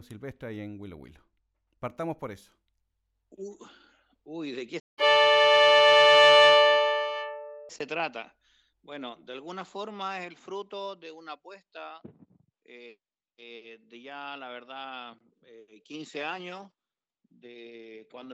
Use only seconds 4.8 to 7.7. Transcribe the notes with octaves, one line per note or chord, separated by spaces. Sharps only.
A4 D5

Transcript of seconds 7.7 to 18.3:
se trata? Bueno, de alguna forma es el fruto de una apuesta eh, eh, de ya, la verdad, 15 eh, años, de cuando